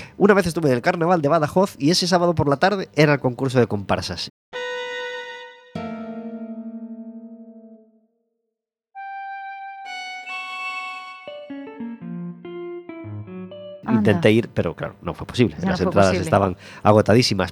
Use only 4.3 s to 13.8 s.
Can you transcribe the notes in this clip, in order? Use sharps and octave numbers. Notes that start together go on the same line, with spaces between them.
B4 A#5
A3 A#3 D#4 A4 A#4
G5
F#5
F#5 C#6 E7
D5
C#4
A4
A#3
F3
F4
E4
G#2
F#3
D5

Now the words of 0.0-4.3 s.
Una vez estuve en el carnaval de Badajoz y ese sábado por la tarde era el concurso de comparsas.